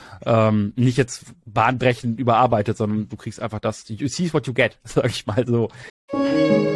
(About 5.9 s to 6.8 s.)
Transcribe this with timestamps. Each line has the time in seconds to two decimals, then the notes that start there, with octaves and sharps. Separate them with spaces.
6.12 C#4 C#5
6.31 D#3
6.49 G#3